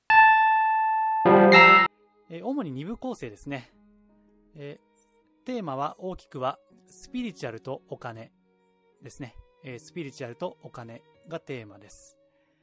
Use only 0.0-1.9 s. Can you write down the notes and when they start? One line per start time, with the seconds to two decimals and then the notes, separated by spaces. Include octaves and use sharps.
0.10 A5
1.25 F3 G3
1.52 A#5 E6 A#6 C7